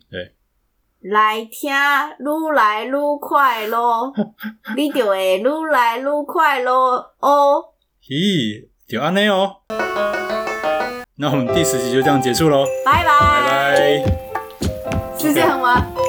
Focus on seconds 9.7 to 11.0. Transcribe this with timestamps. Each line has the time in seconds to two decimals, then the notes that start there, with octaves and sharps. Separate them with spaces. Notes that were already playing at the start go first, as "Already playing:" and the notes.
Already playing: A3
9.79 F#4
9.96 G#3
10.13 F#4
10.30 A3
10.47 A4
10.64 D#3
10.80 B3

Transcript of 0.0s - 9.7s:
对，来听，愈来愈快乐，你就会愈来愈快乐哦。咦，就安内哦。